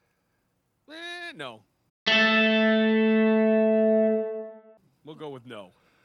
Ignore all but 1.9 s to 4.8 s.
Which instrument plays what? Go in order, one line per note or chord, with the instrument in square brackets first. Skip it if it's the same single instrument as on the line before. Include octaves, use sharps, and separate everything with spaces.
[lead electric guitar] A3 A4